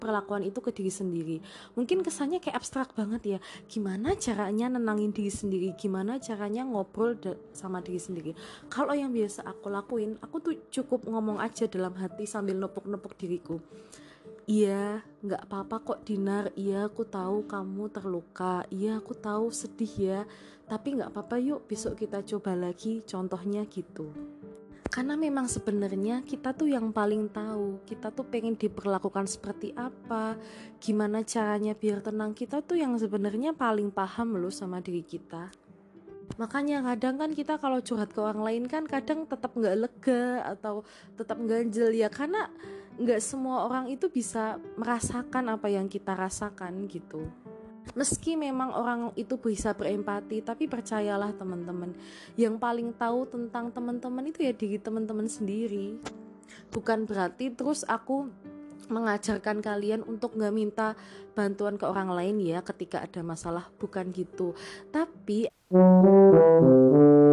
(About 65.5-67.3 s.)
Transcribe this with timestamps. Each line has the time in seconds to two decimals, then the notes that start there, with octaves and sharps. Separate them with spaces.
65.73 F#3
66.03 G3
66.32 E3
66.62 C3
66.91 D3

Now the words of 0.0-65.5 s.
perlakuan itu ke diri sendiri. Mungkin kesannya kayak abstrak banget ya. Gimana caranya nenangin diri sendiri? Gimana caranya ngobrol sama diri sendiri? Kalau yang biasa aku lakuin, aku tuh cukup ngomong aja dalam hati sambil nepuk-nepuk diriku. Iya, nggak apa-apa kok Dinar. Iya, aku tahu kamu terluka. Iya, aku tahu sedih ya. Tapi nggak apa-apa yuk, besok kita coba lagi. Contohnya gitu karena memang sebenarnya kita tuh yang paling tahu kita tuh pengen diperlakukan seperti apa gimana caranya biar tenang kita tuh yang sebenarnya paling paham loh sama diri kita makanya kadang kan kita kalau curhat ke orang lain kan kadang tetap nggak lega atau tetap ganjel ya karena nggak semua orang itu bisa merasakan apa yang kita rasakan gitu Meski memang orang itu bisa berempati, tapi percayalah teman-teman, yang paling tahu tentang teman-teman itu ya diri teman-teman sendiri. Bukan berarti terus aku mengajarkan kalian untuk nggak minta bantuan ke orang lain ya ketika ada masalah, bukan gitu. Tapi